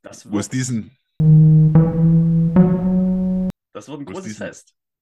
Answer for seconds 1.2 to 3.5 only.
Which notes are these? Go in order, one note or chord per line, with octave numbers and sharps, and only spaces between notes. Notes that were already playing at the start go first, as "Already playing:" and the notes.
Already playing: D#3
E3
F#3